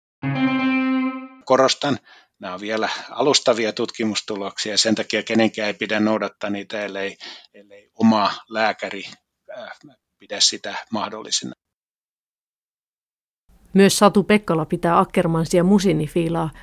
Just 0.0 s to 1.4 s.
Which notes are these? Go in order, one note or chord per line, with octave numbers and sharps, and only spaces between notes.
C#3
C4
C4
C4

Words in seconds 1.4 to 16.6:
korostan, nämä on vielä alustavia tutkimustuloksia ja sen takia kenenkään ei pidä noudattaa niitä, ellei, ellei oma lääkäri äh, pidä sitä mahdollisena. Myös Satu Pekkala pitää Ackermansia musinifiilaa